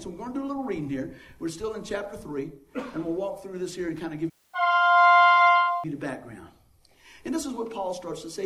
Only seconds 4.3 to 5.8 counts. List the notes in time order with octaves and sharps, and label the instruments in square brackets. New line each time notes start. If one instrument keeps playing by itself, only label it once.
[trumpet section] F5 C6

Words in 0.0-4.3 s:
So, we're going to do a little reading here. We're still in chapter 3, and we'll walk through this here and kind of give